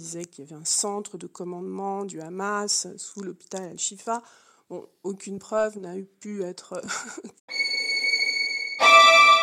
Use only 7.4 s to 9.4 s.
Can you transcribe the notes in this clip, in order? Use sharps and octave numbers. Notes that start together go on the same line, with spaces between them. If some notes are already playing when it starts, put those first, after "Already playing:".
C#7
E5 D6